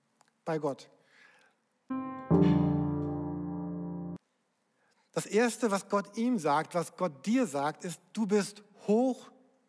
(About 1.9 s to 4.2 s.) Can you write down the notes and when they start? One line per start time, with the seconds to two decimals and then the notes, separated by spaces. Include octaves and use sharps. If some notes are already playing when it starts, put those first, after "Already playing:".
Already playing: C4
2.31 F2 D3 G3